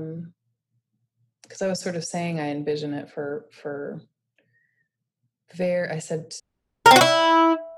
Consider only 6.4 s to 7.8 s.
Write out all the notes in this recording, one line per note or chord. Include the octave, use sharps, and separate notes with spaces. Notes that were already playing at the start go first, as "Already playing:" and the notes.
A#4
C4
F#4
E4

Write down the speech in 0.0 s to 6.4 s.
um, I was sort of saying I envision it for for very i said